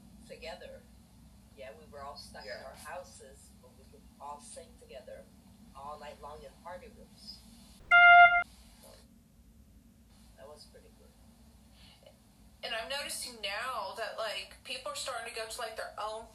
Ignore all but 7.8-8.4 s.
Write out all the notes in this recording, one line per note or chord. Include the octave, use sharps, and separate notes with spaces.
F5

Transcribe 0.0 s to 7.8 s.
together. Yeah, we were all stuck in our houses, but we could all sing together all night long in party rooms.